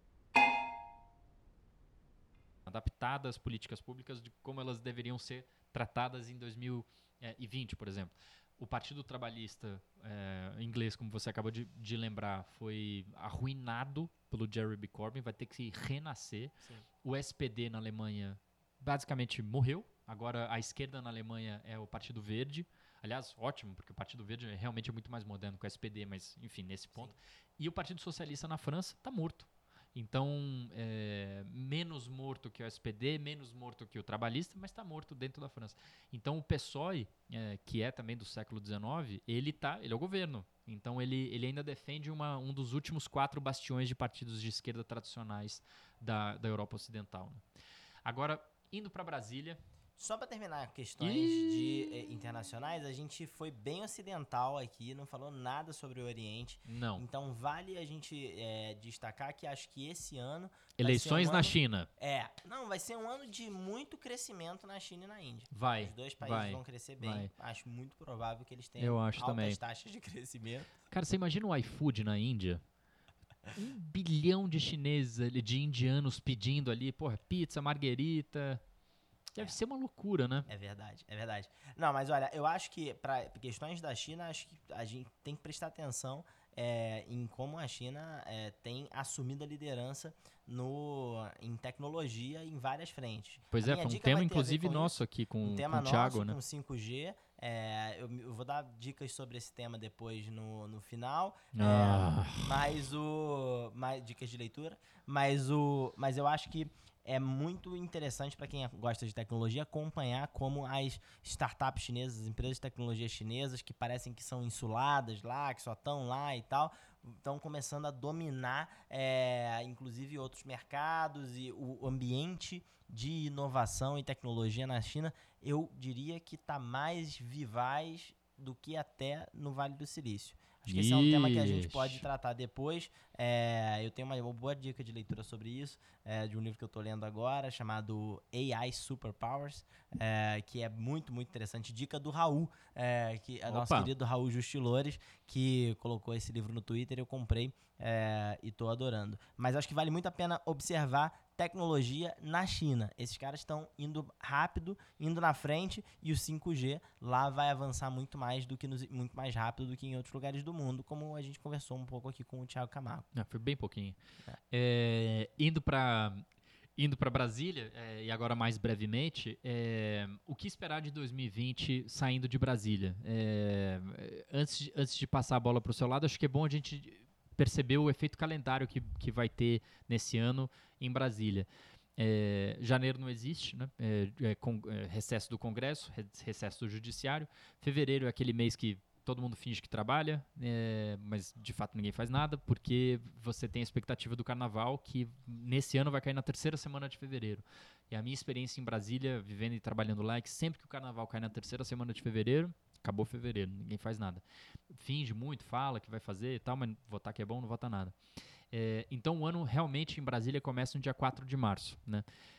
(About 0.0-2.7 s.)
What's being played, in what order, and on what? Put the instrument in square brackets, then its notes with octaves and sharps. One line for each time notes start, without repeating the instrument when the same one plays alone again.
[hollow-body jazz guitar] F5 G#5 A#5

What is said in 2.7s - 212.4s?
adaptada às políticas públicas de como elas deveriam ser tratadas em 2020, por exemplo. O Partido Trabalhista eh, inglês, como você acabou de, de lembrar, foi arruinado pelo Jeremy Corbyn, vai ter que se renascer. Sim. O SPD na Alemanha basicamente morreu. Agora a esquerda na Alemanha é o Partido Verde. Aliás, ótimo, porque o Partido Verde é realmente muito mais moderno que o SPD, mas enfim, nesse ponto. E o Partido Socialista na França está morto. Então, é, menos morto que o SPD, menos morto que o trabalhista, mas está morto dentro da França. Então, o PSOE, é, que é também do século XIX, ele tá, ele é o governo. Então, ele, ele ainda defende uma, um dos últimos quatro bastiões de partidos de esquerda tradicionais da, da Europa Ocidental. né? Agora, indo para Brasília, Só para terminar questões Ih. de eh, internacionais, a gente foi bem ocidental aqui, não falou nada sobre o Oriente. não. Então vale a gente eh, destacar que acho que esse ano Eleições um na ano- China. É, não, vai ser um ano de muito crescimento na China e na Índia. Vai. Os dois países vai, vão crescer bem. vai. Acho muito provável que eles tenham Eu acho altas também. taxas de crescimento. Cara, você imagina o iFood na Índia? Um bilhão de chineses, de indianos pedindo ali, porra, pizza, marguerita. Deve ser uma loucura, né? É verdade, é verdade. Não, mas olha, eu acho que para questões da China, acho que a gente tem que prestar atenção é, em como a China é, tem assumido a liderança no, em tecnologia em várias frentes. Pois A é, foi um tema, inclusive, com nosso aqui com, um com tema o Thiago, nosso né? com 5G. é, eu, eu vou dar dicas sobre esse tema depois no, no final. é, Ah. mas o. Mais, dicas de leitura. Mas o. Mas eu acho que é muito interessante para quem gosta de tecnologia acompanhar como as startups chinesas, as empresas de tecnologia chinesas, que parecem que são insuladas lá, que só estão lá e tal, estão começando a dominar, é, inclusive, outros mercados e o ambiente de inovação e tecnologia na China, eu diria que está mais vivaz do que até no Vale do Silício. Acho que esse é um tema que a gente pode tratar depois. É, eu tenho uma, boa dica de leitura sobre isso, é, de um livro que eu estou lendo agora, chamado AI Superpowers, é, que é muito, muito interessante. Dica do Raul, é, que é nosso querido Raul Justilores, que colocou esse livro no Twitter, eu comprei é, e estou adorando. Mas acho que vale muito a pena observar tecnologia na China. Esses caras estão indo rápido, indo na frente, e o 5G lá vai avançar muito mais do que nos- muito mais rápido do que em outros lugares do mundo, como a gente conversou um pouco aqui com o Thiago Camargo. Ah, foi bem pouquinho. É, indo para indo para Brasília é, e agora mais brevemente, é, o que esperar de 2020 saindo de Brasília? É, antes, de, antes de passar a bola para o seu lado, acho que é bom a gente perceber o efeito calendário que, que vai ter nesse ano em Brasília. É, janeiro não existe, né? É, é con- é, recesso do Congresso, re- recesso do Judiciário. Fevereiro é aquele mês que todo mundo finge que trabalha, é, mas de fato ninguém faz nada, porque você tem a expectativa do carnaval que nesse ano vai cair na terceira semana de fevereiro. E a minha experiência em Brasília, vivendo e trabalhando lá, é que sempre que o carnaval cai na terceira semana de fevereiro, acabou fevereiro, ninguém faz nada. Finge muito, fala que vai fazer e tal, mas votar que é bom, não vota nada. É, então o ano realmente em Brasília começa no dia 4 de março, né?